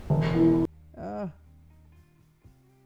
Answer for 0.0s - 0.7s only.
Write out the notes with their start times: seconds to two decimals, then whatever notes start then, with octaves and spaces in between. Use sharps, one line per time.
0.10 E1
0.35 E2 E3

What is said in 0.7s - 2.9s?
Ah.